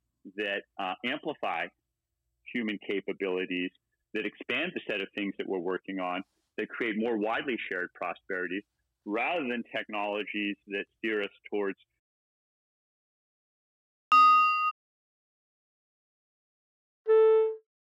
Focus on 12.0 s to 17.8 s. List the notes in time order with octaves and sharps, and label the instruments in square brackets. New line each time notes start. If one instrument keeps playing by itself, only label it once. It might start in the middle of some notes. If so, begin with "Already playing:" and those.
[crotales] D#6
[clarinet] A4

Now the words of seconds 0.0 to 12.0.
that uh, amplify human capabilities, that expand the set of things that we're working on, that create more widely shared prosperity, rather than technologies that steer us towards